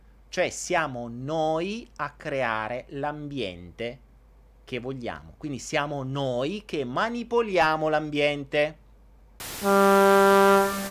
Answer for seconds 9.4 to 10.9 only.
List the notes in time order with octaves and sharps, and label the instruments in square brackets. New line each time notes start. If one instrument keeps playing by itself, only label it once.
[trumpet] G3